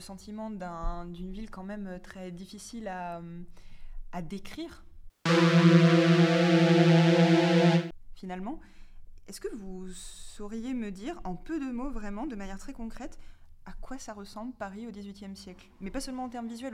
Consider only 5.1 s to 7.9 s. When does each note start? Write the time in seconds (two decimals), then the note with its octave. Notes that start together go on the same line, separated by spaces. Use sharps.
5.25 E3 F3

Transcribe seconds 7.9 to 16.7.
finalement. Est-ce que vous sauriez me dire, en peu de mots vraiment, de manière très concrète, à quoi ça ressemble Paris au XVIIIe siècle? Mais pas seulement en termes visuels,